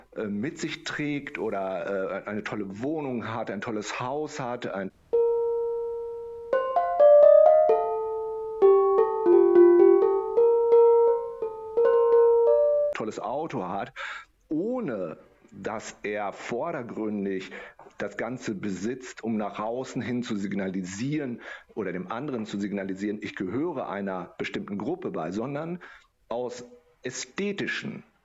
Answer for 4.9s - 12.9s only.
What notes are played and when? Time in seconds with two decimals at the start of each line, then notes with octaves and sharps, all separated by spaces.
5.13 A#4
6.53 C5
6.76 F5
7.00 D5
7.23 D#5
7.46 F5
7.69 A4
8.62 G4
8.98 A4
9.26 F4
9.32 G4
9.55 F4
9.79 G4
10.02 A4
10.37 A#4
10.72 A#4
11.07 C5
11.42 A4
11.77 A#4
11.85 C5
11.93 A#4
12.12 A#4
12.47 D5